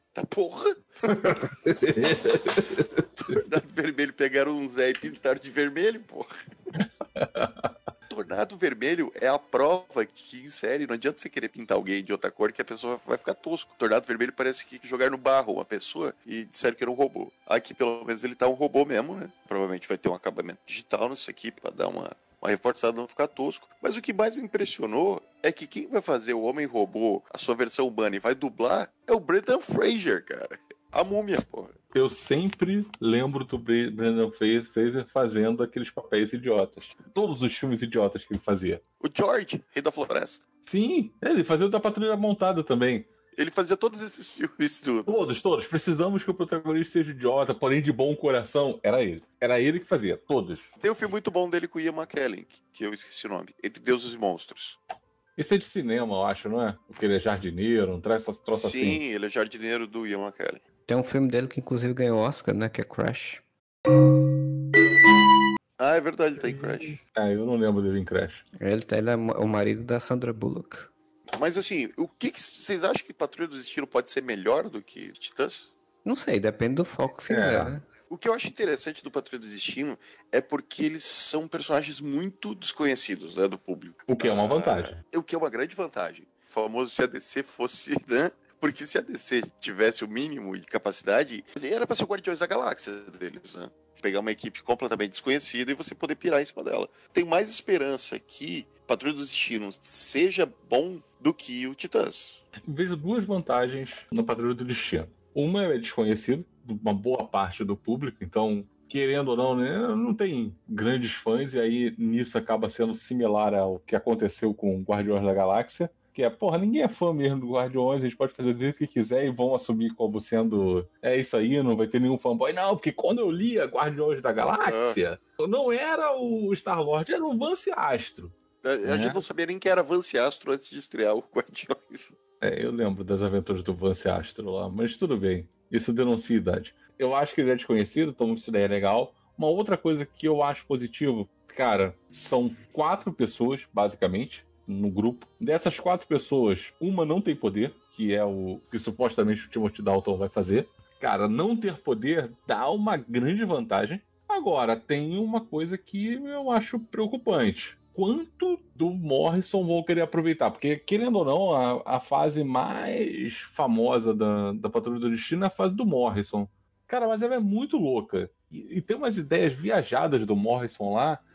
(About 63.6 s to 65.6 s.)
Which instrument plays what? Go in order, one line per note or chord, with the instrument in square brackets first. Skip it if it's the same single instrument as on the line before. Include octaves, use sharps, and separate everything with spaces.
[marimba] C#3 D#4 C5
[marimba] E4 G#4 [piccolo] B6
[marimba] G#3 E4 [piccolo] B5